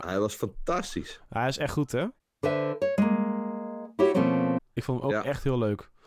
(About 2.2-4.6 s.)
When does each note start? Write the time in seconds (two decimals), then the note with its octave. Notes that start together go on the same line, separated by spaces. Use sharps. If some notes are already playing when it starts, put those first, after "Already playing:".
2.43 D3 B4 C5 E5
2.82 C#5
2.98 G#3 A#3
3.99 E4 F#4 G4 C#5
4.14 B2 F3 A3 A#3 C4 C#4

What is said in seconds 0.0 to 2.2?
hij was fantastisch. Hij is echt goed, hè?